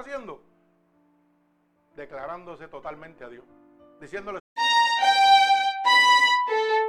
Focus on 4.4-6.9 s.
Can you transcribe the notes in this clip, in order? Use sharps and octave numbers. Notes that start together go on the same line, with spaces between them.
A#5
G5
B5
A4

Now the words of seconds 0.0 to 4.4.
haciendo? Declarándose totalmente a Dios. Diciéndole,